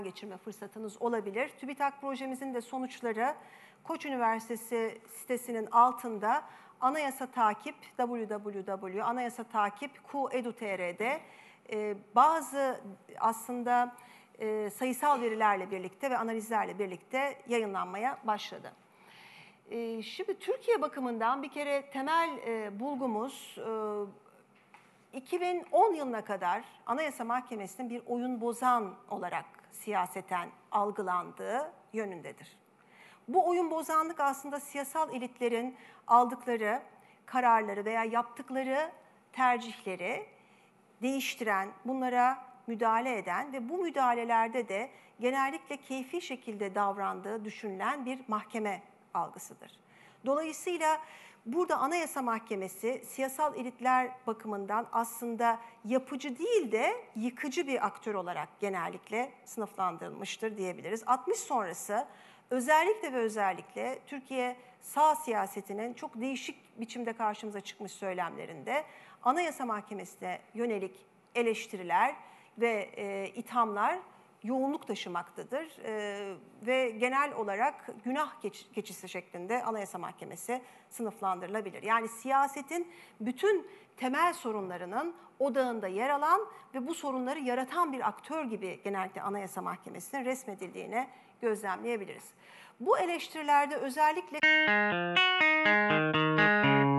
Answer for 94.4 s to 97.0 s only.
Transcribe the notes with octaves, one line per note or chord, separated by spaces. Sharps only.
D#4
G#3
F3
F#4
D#4
G#3
D#3
D#3
G#3
C#3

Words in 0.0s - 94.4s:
geçirme fırsatınız olabilir. TÜBİTAK projemizin de sonuçları Koç Üniversitesi sitesinin altında Anayasa Takip www.anayasa takip QEDU.tr'de e, bazı aslında e, sayısal verilerle birlikte ve analizlerle birlikte yayınlanmaya başladı. E, şimdi Türkiye bakımından bir kere temel e, bulgumuz e, 2010 yılına kadar Anayasa Mahkemesi'nin bir oyun bozan olarak siyaseten algılandığı yönündedir. Bu oyun bozanlık aslında siyasal elitlerin aldıkları kararları veya yaptıkları tercihleri değiştiren, bunlara müdahale eden ve bu müdahalelerde de genellikle keyfi şekilde davrandığı düşünülen bir mahkeme algısıdır. Dolayısıyla burada Anayasa Mahkemesi siyasal elitler bakımından aslında yapıcı değil de yıkıcı bir aktör olarak genellikle sınıflandırılmıştır diyebiliriz. 60 sonrası özellikle ve özellikle Türkiye sağ siyasetinin çok değişik biçimde karşımıza çıkmış söylemlerinde Anayasa Mahkemesi'ne yönelik eleştiriler ve e, ithamlar yoğunluk taşımaktadır E, ve genel olarak günah geç- keçisi şeklinde Anayasa Mahkemesi sınıflandırılabilir. Yani siyasetin bütün temel sorunlarının odağında yer alan ve bu sorunları yaratan bir aktör gibi genellikle Anayasa Mahkemesi'nin resmedildiğini gözlemleyebiliriz. Bu eleştirilerde özellikle